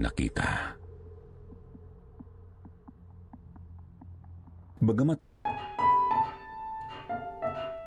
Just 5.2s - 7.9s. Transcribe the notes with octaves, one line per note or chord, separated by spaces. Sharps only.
G#5
B5
A5
F5
E5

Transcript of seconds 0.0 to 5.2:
nakita. Bagamat